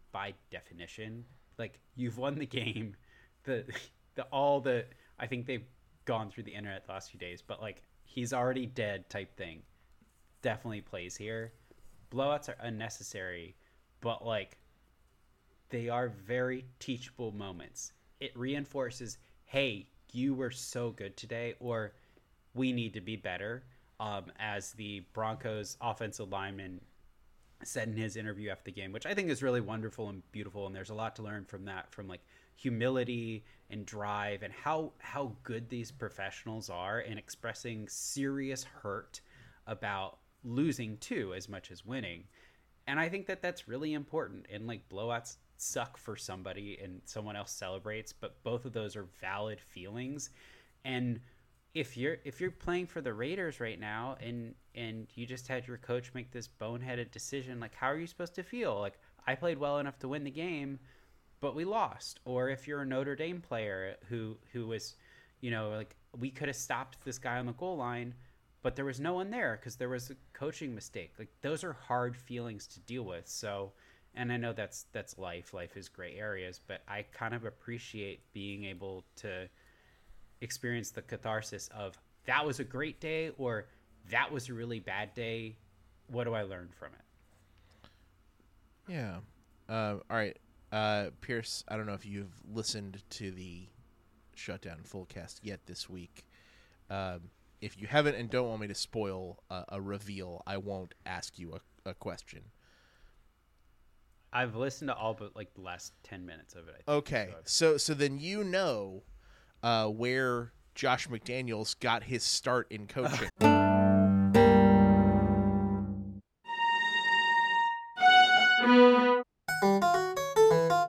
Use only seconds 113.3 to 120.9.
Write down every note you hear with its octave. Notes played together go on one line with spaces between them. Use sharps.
G2 G3 A3 D4
C#2 G2 G3 A#3
A#5
F#5
B3
F#5
G3
F4
F#4
C#5
A4
E3
F4